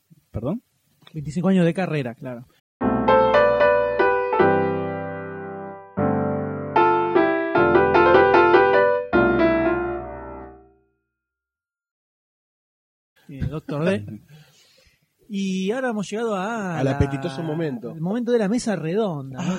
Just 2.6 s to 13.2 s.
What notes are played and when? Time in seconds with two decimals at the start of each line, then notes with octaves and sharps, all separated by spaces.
2.81 C2 B2 A3 C4
3.08 A4 C5
3.34 B4 D5
3.60 B4 D5
3.99 G4 B4
4.32 A4
4.39 G2 E3 G3 C4 G4 B4
5.97 G2 D3 A3 C4
6.76 F4 A4
7.15 E4 G4
7.55 E1 E2 D3 G3 D4 F4 A4
7.75 G4 B4
7.94 F4 A4
8.06 C5
8.14 G4 B4
8.34 F4 A4
8.53 G4 B4
8.73 B4 D5
9.12 C2 B2 A3 D4 F4
9.39 E4
9.65 F4